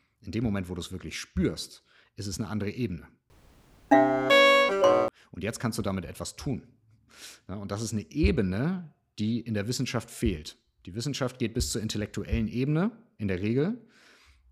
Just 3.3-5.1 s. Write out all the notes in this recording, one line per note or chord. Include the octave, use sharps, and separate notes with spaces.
C3 D4 E5 F5
B3 C#5
G3
G#2 B2 C#5 C6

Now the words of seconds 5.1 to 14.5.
Und jetzt kannst du damit etwas tun. Und das ist eine Ebene, die in der Wissenschaft fehlt. Die Wissenschaft geht bis zur intellektuellen Ebene in der Regel,